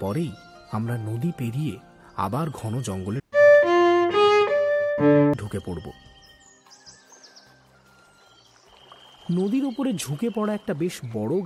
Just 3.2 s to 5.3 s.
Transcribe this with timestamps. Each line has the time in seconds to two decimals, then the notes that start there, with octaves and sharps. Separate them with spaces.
3.34 D5
3.66 F4
4.12 G#4
4.50 D5
4.99 D3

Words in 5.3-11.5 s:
ঢুকে পড়ব। নদীর ওপরে ঝুঁকে পড়া একটা বেশ বড়